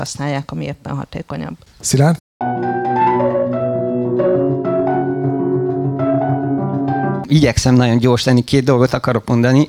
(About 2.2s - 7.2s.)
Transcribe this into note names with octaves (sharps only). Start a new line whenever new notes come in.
B2 F#5
F#3
G5
F#3
B2 G5
A5
F#3
B5
B2 C#5
B2 C#5
B2
E5
B2
F#3
B2
F#3
F#3 C#5
C#3
C#3
F#3 E5
C#3
F#5
F#3
C#3
C#3
F#3
C#3
C#3
C#3
C#3 E5
C#3
F#5
C#3
C#3
G3
C#3
C#3 G5
G3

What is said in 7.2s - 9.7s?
Igyekszem nagyon gyors lenni, két dolgot akarok mondani.